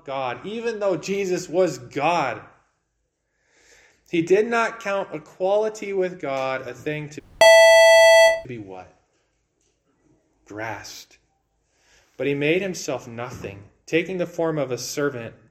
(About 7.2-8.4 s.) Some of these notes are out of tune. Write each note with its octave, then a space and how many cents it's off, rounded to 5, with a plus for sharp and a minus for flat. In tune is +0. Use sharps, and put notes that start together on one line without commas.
E5 +0 A5 +0